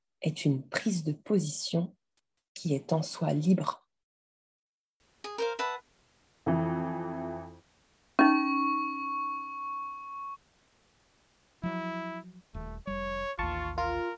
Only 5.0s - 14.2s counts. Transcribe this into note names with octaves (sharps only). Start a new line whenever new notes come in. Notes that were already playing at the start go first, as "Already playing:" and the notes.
G#4
A#4 C5 F5
B4 E5 F#5 A5
F2 E3
C#4 D#4 C#6
F3 F#3 E4
D#1 A3
F1 G3 C#5
A1 D#2 F4 A5 C#6
F4 A#4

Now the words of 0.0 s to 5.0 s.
est une prise de position qui est en soi libre.